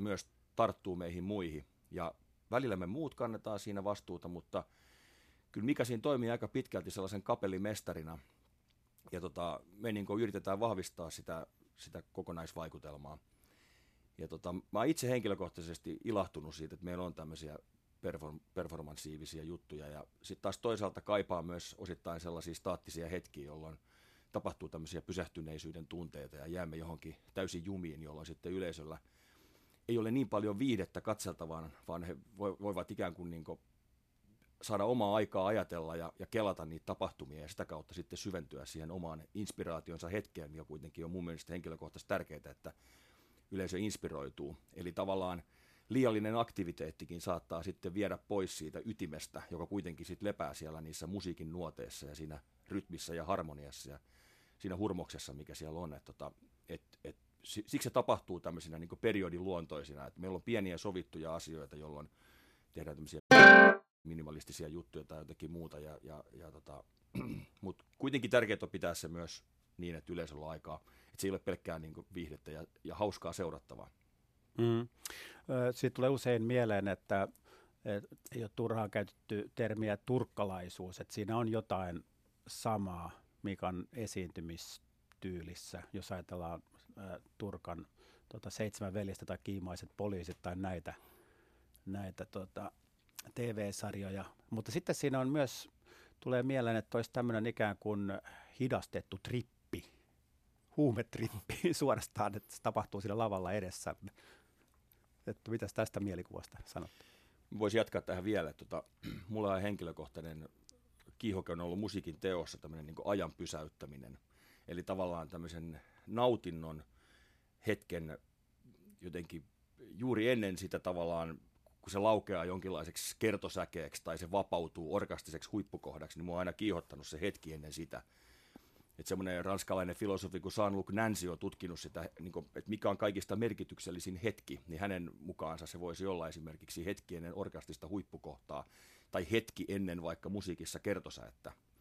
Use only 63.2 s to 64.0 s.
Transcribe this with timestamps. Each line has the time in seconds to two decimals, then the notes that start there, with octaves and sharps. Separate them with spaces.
63.31 C4
63.35 A3
63.39 G3